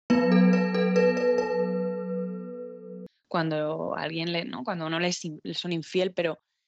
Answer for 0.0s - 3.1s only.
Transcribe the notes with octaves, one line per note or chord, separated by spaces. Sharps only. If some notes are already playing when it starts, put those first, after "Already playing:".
F#3 B3 B4
A4
B4
A4
B4
B4
B4